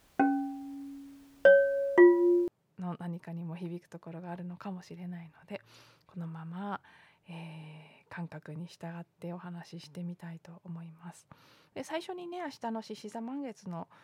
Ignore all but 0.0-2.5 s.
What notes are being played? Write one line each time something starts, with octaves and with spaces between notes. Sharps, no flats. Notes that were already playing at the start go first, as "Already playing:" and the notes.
C#4
C#5
F4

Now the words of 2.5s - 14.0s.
の何かにも響くところがあるのかもしれないのでこのまま、えー、感覚に従ってお話ししてみたいと思います。で最初にね明日の獅子座満月の